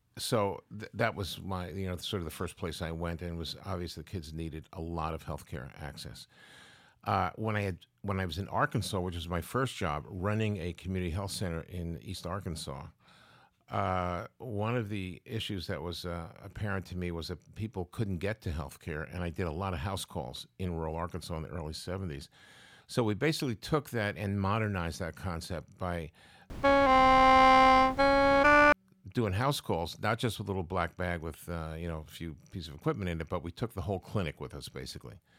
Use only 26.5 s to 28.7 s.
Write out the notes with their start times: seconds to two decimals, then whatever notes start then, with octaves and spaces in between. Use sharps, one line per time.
26.64 C#4
26.87 C4
27.99 C#4
28.44 D4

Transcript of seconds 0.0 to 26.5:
so th- that was my, you know, sort of the first place I went, and it was obvious the kids needed a lot of healthcare access. Uh, when I had when I was in Arkansas, which was my first job, running a community health center in East Arkansas, uh, one of the issues that was uh, apparent to me was that people couldn't get to health care, and I did a lot of house calls in rural Arkansas in the early 70s. So we basically took that and modernized that concept by